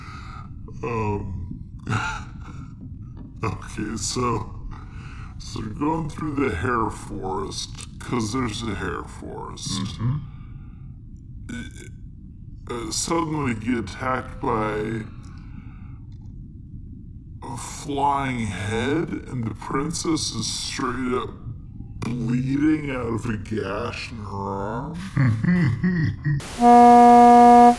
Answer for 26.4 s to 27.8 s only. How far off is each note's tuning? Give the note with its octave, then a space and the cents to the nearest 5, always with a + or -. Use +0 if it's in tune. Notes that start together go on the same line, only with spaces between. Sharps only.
B3 -45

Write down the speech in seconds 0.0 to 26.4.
Um. okay, so so they're going through the hair forest because there's a hair forest. Uh, suddenly get attacked by a flying head, and the princess is straight up bleeding out of a gash in her arm.